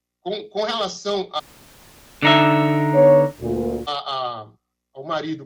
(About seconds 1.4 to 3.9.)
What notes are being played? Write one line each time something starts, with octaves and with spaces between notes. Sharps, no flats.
D3 D#4 E5
B3 C#5
D2 A#2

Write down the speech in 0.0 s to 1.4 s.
com, com relação a,